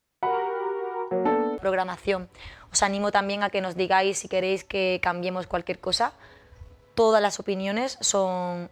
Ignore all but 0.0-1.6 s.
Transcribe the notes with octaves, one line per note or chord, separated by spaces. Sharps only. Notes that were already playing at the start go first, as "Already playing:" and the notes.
F#4 G4 A#4 F#5 B5
F#3 A#3
B3 D4 A4